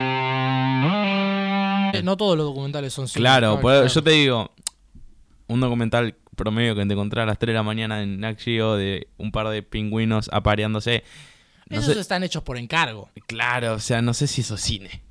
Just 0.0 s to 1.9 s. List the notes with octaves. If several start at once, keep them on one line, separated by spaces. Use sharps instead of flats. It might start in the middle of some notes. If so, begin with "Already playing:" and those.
Already playing: C3
G#3
G3